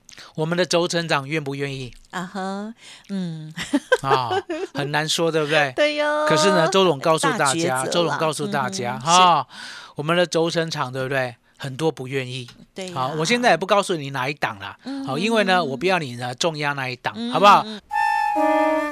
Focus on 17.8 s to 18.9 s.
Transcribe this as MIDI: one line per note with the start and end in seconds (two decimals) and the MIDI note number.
17.91 18.66 80
17.91 18.26 81
18.36 18.88 62
18.36 18.81 63